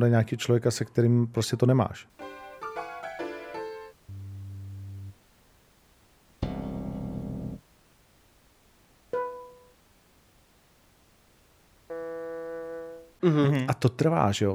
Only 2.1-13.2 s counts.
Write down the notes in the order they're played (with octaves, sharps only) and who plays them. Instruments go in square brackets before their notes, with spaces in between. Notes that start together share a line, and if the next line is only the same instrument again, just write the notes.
[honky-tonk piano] D4 G4 C5 C6
A4 D6 F6
B4 F5 F#5 G#5 C#6
E5 F#5 G5 G#6
D4 E4 F4 A4 B4 D5
A4 C5
[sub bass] G2
[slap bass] E1 C2 B2
[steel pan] B4
[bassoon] E3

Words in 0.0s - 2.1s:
dal nějaký člověka, se kterým prostě to nemáš.